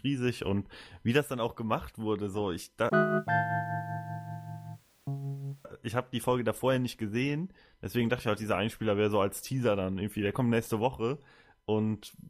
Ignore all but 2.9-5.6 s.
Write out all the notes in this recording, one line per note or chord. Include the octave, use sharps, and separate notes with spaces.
D#3 G#3 F#4 E5 D#6 F#6
A2 D#3 F5 A5 G6 A6
C#3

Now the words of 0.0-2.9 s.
riesig. Und wie das dann auch gemacht wurde, so ich